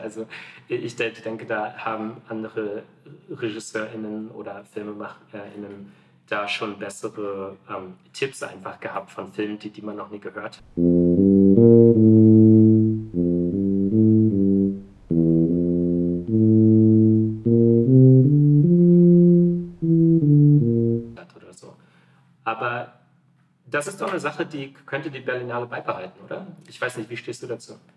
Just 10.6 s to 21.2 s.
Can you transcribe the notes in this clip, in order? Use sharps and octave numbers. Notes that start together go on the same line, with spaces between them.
F2
G2
A#2
A2
F2
G2
A2
G2
E2
F2
A2
A#2
C3
D3
F3
E3
D3
A#2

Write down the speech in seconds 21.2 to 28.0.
hat oder so. Aber das ist doch eine Sache, die könnte die Berlinale beibehalten, oder? Ich weiß nicht, wie stehst du dazu?